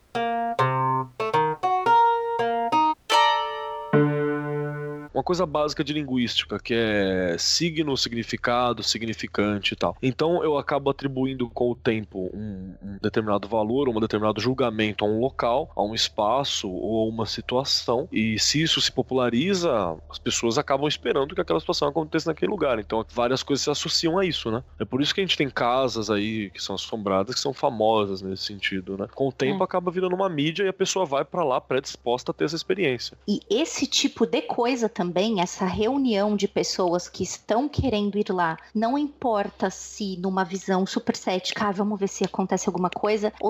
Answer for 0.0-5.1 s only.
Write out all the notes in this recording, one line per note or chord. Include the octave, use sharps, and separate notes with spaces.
A#3
C3
A3
D#3
F#4
A#4
A#3
D#4
A4 D5 A#5
D3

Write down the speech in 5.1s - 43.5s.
Uma coisa básica de linguística, que é signo, significado, significante e tal. Então eu acabo atribuindo com o tempo um, um determinado valor, um determinado julgamento a um local, a um espaço ou a uma situação. E se isso se populariza, as pessoas acabam esperando que aquela situação aconteça naquele lugar. Então várias coisas se associam a isso, né? É por isso que a gente tem casas aí que são assombradas, que são famosas nesse sentido, né? Com o tempo é. acaba virando uma mídia e a pessoa vai para lá predisposta a ter essa experiência. E esse tipo de coisa também, essa reunião de pessoas que estão querendo ir lá, não importa se numa visão super cética, ah, vamos ver se acontece alguma coisa, ou